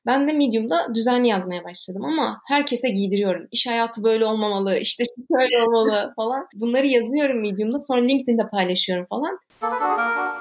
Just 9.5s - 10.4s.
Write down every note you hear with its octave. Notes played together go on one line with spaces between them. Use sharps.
A#3 A4
B4
D4 F#4 A4
G#4
A#3 A#4
D4 F#4